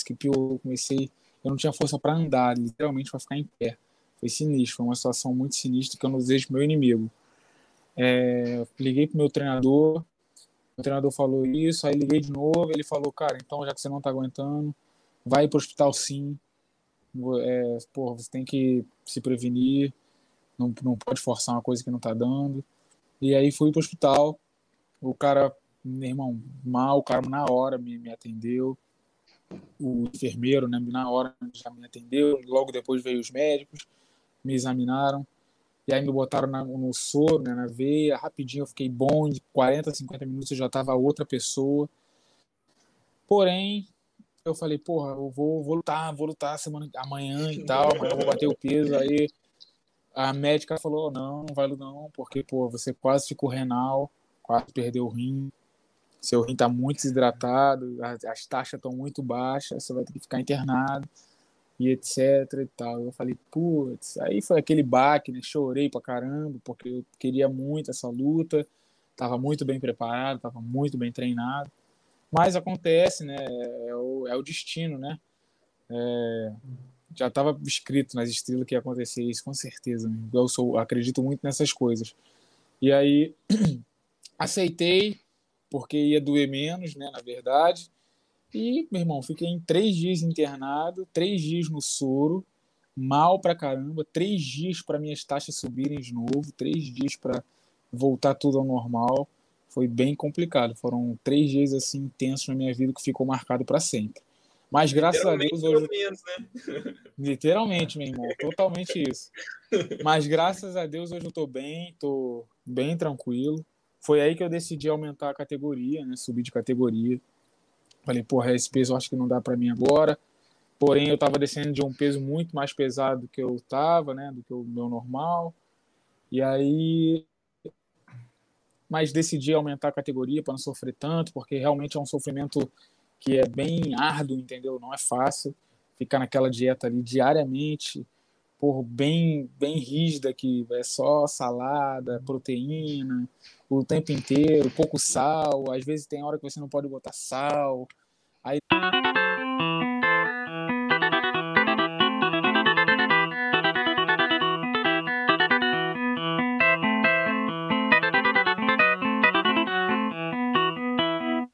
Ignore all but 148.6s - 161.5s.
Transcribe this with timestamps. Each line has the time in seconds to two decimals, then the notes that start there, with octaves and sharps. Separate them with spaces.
148.72 F#3 E4
148.83 F#4
148.93 C4 F#4
149.04 F#4 A4
149.15 F#3 A4 C5
149.37 C4
149.60 E3
149.81 B3
150.03 E3 A4 C5
150.25 B3
150.47 E3
150.69 B3
150.90 E3 G4 B4
151.02 F#4 A4
151.12 B3 E4 G4
151.24 F#4
151.34 E3 F#4
151.56 A3 C4 G4 B4
151.67 E4 G4
151.78 E3 E4 G4
152.00 A3 C4 F#4
152.22 E3 F#4
152.33 E4
152.44 C4 F#4
152.47 A3
152.55 E4 G4
152.66 E3 F#4 A4
152.77 A4 C5
152.88 A3 A4 C5
152.92 C4
152.99 F#4 A4
153.10 E3 G4 B4
153.31 B3
153.53 E3 F#4 A4
153.64 E4 G4
153.75 B3 F#4
153.86 E4
153.98 E3 F#4
154.08 F#4 A4
154.19 B3 E4 G4
154.31 E4
154.41 E3 F#4
154.63 B3
154.75 A4
154.85 E3 E4 G4
155.07 B3
155.29 E3 E4 G4
155.40 F#4 A4
155.50 B3 G4 B4
155.62 F#4
155.73 E3
155.95 B3
156.17 E3
156.39 B3
156.60 E3 C5 E5
156.83 A3 C4
157.04 E3 C5 E5
157.26 A3 C4
157.48 E3
157.70 A3 C4
157.92 E3 B4 D#5
158.03 A4 C5
158.14 C4 G4 B4
158.18 A3
158.25 G4 B4
158.35 F#3 G4 B4
158.46 F#4 A4
158.58 A3 C4
158.69 A4 C5
158.79 F#3 B4 D#5
159.02 A3 C4
159.23 F#3 B4 D#5
159.34 E4 G4
159.45 A3 F#4
159.49 C4
159.56 E4
159.67 F#3 F#4
159.89 A3 C4
160.11 E3
160.33 B3
160.55 E3 F#4
160.76 B3
160.99 E3 E4
161.20 B3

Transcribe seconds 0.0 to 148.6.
que piorou, comecei, eu não tinha força para andar, literalmente para ficar em pé. Foi sinistro, foi uma situação muito sinistra que eu não desejo meu inimigo. É, liguei pro meu treinador, o treinador falou isso, aí liguei de novo, ele falou, cara, então já que você não tá aguentando, vai pro hospital sim. É, você tem que se prevenir, não, não pode forçar uma coisa que não tá dando. E aí fui pro hospital, o cara meu irmão, mal, o cara na hora me, me atendeu, o enfermeiro, né, na hora já me atendeu, logo depois veio os médicos, me examinaram, e aí me botaram na, no soro, né, na veia, rapidinho eu fiquei bom, de 40, 50 minutos eu já tava outra pessoa, porém, eu falei, porra, eu vou, vou lutar, vou lutar semana, amanhã e tal, amanhã eu vou bater o peso, aí a médica falou, não, não vai não, porque, pô, você quase ficou renal, quase perdeu o rim, seu rim está muito desidratado, as taxas estão muito baixas, você vai ter que ficar internado e etc e tal. Eu falei, putz, aí foi aquele baque, né? Chorei pra caramba, porque eu queria muito essa luta, estava muito bem preparado, estava muito bem treinado. Mas acontece, né? É o, é o destino, né? É, já estava escrito nas estrelas que ia acontecer isso, com certeza. Eu sou, acredito muito nessas coisas. E aí aceitei, porque ia doer menos, né, na verdade. E, meu irmão, fiquei em três dias internado, três dias no soro, mal pra caramba, três dias para minhas taxas subirem de novo, três dias para voltar tudo ao normal. Foi bem complicado. Foram três dias assim intensos na minha vida que ficou marcado para sempre. Mas graças a Deus hoje. Menos, né? Literalmente, meu irmão, totalmente isso. Mas graças a Deus hoje eu tô bem, tô bem tranquilo. Foi aí que eu decidi aumentar a categoria, né? Subir de categoria. Falei, porra, esse peso eu acho que não dá para mim agora. Porém, eu tava descendo de um peso muito mais pesado do que eu tava, né? Do que o meu normal. E aí. Mas decidi aumentar a categoria para não sofrer tanto, porque realmente é um sofrimento que é bem árduo, entendeu? Não é fácil ficar naquela dieta ali diariamente, por bem bem rígida que é só salada, proteína, o tempo inteiro, pouco sal, às vezes tem hora que você não pode botar sal. Aí